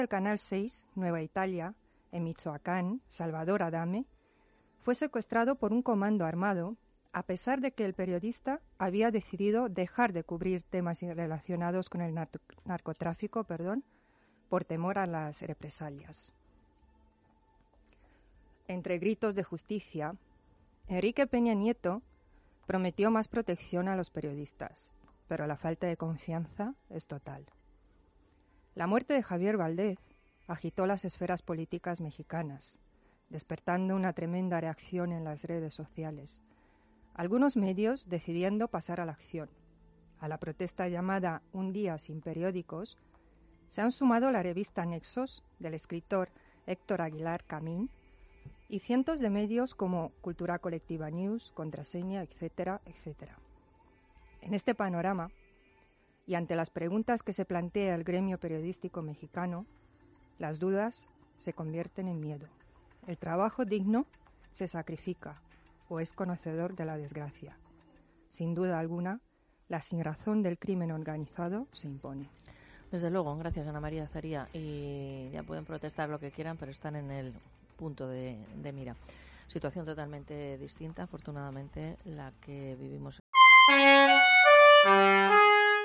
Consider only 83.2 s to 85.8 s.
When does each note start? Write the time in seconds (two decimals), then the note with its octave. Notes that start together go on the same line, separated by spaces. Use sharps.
83.35 C6
83.68 C#4
84.07 F#5
84.45 D5
84.84 G3
85.29 G#4